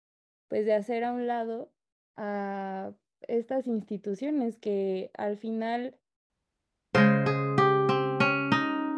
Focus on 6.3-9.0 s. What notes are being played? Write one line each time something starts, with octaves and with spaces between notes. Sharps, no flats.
C#3 G#3 C5
G#4
G4
C4
C#4
D#4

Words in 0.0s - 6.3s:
pues de hacer a un lado a estas instituciones que al final,